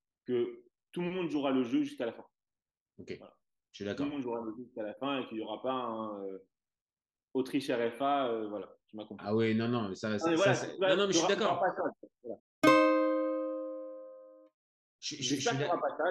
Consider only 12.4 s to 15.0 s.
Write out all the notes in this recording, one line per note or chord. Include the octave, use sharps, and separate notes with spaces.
D#4 C5